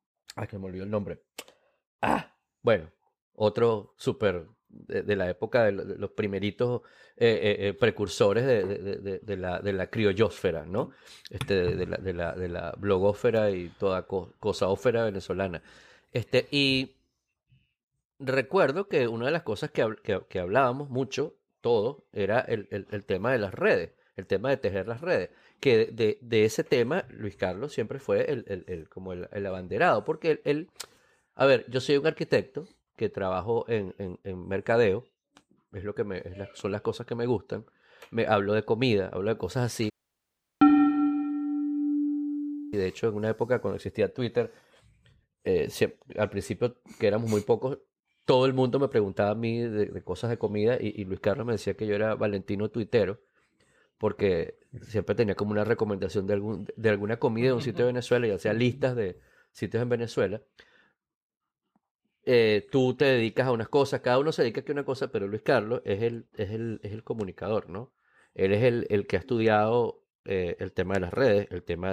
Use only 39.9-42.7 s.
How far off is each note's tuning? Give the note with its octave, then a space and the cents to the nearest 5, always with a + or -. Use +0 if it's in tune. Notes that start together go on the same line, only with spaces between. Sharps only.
D4 -10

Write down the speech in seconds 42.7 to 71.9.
De hecho, en una época cuando existía Twitter, eh, al principio que éramos muy pocos, todo el mundo me preguntaba a mí de, cosas de comida y, y Luis Carlos me decía que yo era Valentino tuitero porque siempre tenía como una recomendación de, algún, de alguna comida de un sitio de Venezuela y hacía listas de sitios en Venezuela. Eh, tú te dedicas a unas cosas, cada uno se dedica a una cosa, pero Luis Carlos es el, es el, es el comunicador, ¿no? Él es el, el que ha estudiado eh, el tema de las redes, el tema